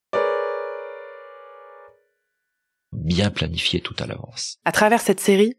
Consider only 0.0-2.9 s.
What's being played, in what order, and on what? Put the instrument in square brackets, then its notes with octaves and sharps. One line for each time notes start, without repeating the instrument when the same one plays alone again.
[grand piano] G#4 A#4 B4 C#5 D5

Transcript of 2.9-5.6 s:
bien planifier tout à l'avance. À travers cette série,